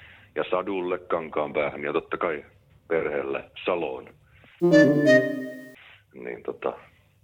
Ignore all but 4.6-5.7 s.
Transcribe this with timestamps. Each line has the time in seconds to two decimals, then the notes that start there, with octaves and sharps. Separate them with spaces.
4.62 F3
4.71 D#3 D5
4.84 C3
4.88 D3
5.06 C3 D#5